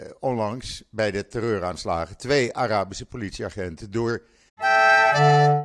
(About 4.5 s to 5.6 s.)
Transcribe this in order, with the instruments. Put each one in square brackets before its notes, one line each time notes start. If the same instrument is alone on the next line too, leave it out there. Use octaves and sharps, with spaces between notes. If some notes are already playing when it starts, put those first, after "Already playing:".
[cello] A4 E5 [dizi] G5
[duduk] D3 [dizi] D5